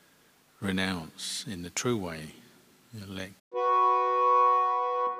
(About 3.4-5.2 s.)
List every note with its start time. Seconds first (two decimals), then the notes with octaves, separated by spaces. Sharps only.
3.54 F#4 B4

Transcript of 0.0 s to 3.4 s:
renounce in the true way, you know, let